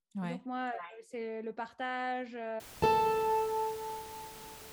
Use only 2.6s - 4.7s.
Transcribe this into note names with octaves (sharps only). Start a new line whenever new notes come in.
A4 A5